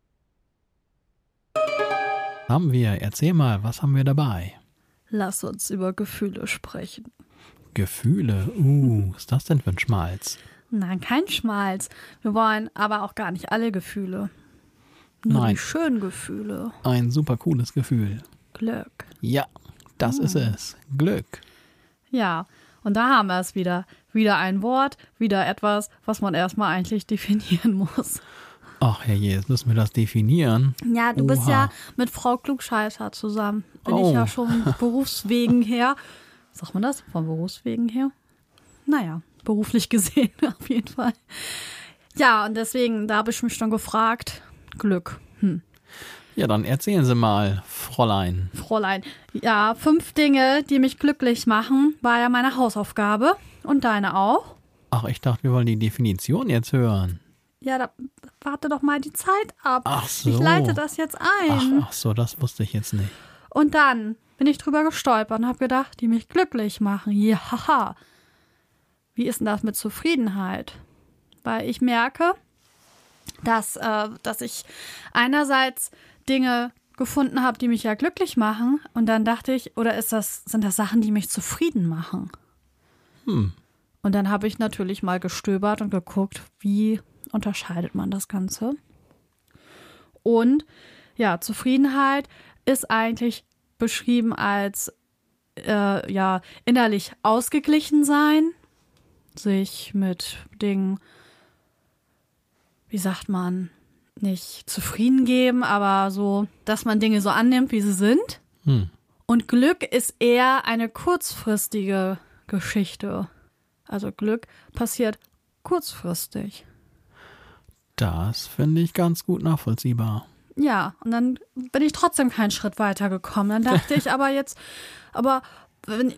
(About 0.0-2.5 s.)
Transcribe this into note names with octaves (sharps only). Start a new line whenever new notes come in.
D#5
D5
G#4
G5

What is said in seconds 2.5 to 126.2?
haben wir. Erzähl mal, was haben wir dabei? Lass uns über Gefühle sprechen. Gefühle. Uh, was ist das denn für ein Schmalz? Nein, kein Schmalz. Wir wollen aber auch gar nicht alle Gefühle. Nur Nein. die schönen Gefühle. Ein super cooles Gefühl. Glück. Ja, das ist es. Glück. Ja, und da haben wir es wieder. Wieder ein Wort, wieder etwas, was man erstmal eigentlich definieren muss. Ach herrje, jetzt müssen wir das definieren. Ja, du bist Oha. ja mit Frau Klugscheißer zusammen. Bin Oh. ich ja schon berufswegen her. Sagt man das? Von Berufswegen her? Naja, beruflich gesehen auf jeden Fall. Ja, und deswegen, da habe ich mich schon gefragt. Glück. Hm. Ja, dann erzählen Sie mal, Fräulein. Fräulein. Ja, fünf Dinge, die mich glücklich machen, war ja meine Hausaufgabe. Und deine auch. Ach, ich dachte, wir wollen die Definition jetzt hören. Ja, da warte doch mal die Zeit ab. Ach so. Ich leite das jetzt Ach, ein. ach so, das wusste ich jetzt nicht. Und dann bin ich drüber gestolpert und habe gedacht, die mich glücklich machen. Ja, haha. Wie ist denn das mit Zufriedenheit? Weil ich merke, dass, äh, dass ich einerseits Dinge gefunden habe, die mich ja glücklich machen. Und dann dachte ich, oder ist das, sind das Sachen, die mich zufrieden machen? Hm. Und dann habe ich natürlich mal gestöbert und geguckt, wie unterscheidet man das Ganze. Und ja, Zufriedenheit ist eigentlich beschrieben als äh, ja innerlich ausgeglichen sein, sich mit Dingen, wie sagt man, nicht zufrieden geben, aber so, dass man Dinge so annimmt, wie sie sind. Hm. Und Glück ist eher eine kurzfristige Geschichte. Also Glück passiert kurzfristig. Das finde ich ganz gut nachvollziehbar. Ja, und dann bin ich trotzdem keinen Schritt weiter gekommen. Dann dachte ich aber jetzt, aber wenn,